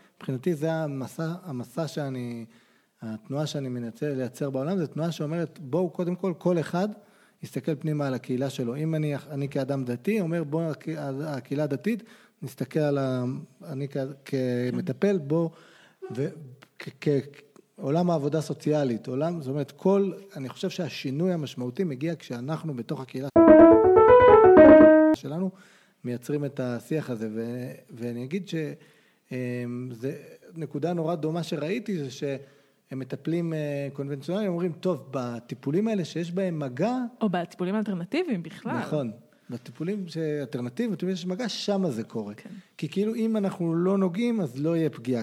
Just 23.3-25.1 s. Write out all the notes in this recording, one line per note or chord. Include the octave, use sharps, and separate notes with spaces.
E4
D#4
E4
A4
F#4
A4
B4
B4
G#4
A4
F#4
D#4
C#4
D#4
D#4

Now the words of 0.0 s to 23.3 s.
מבחינתי זה המסע, המסע שאני, התנועה שאני מנסה לייצר בעולם, זו תנועה שאומרת, בואו קודם כל, כל אחד, יסתכל פנימה על הקהילה שלו. אם אני, אני כאדם דתי, אומר בוא, הקהילה הדתית, נסתכל על ה... אני כמטפל, בוא, וכעולם העבודה הסוציאלית, עולם, זאת אומרת, כל, אני חושב שהשינוי המשמעותי מגיע כשאנחנו בתוך הקהילה